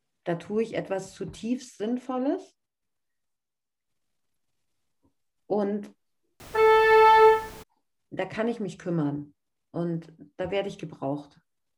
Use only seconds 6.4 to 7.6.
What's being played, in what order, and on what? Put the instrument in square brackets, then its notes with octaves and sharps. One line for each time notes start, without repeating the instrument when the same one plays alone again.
[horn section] A4